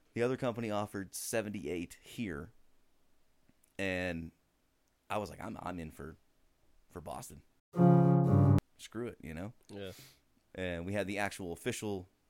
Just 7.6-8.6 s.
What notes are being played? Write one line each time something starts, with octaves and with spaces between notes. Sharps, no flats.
C#3 F3
G2 C#3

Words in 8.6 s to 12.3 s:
Screw it, you know? Yeah. and we had the actual official